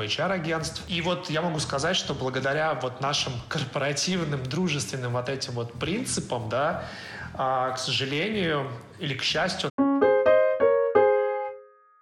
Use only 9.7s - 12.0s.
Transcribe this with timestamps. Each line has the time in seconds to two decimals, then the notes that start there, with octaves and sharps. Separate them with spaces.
9.78 C#4
10.01 G#4 C5
10.26 C5 D#5
10.60 A#4 C#5
10.95 G#4 C5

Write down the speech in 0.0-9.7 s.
HR-агентств. И вот я могу сказать, что благодаря вот нашим корпоративным, дружественным вот этим вот принципам, да, к сожалению, или к счастью,